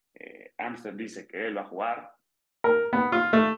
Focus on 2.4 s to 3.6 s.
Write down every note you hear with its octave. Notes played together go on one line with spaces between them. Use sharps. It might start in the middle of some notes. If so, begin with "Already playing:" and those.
A#4
B3
F4
A3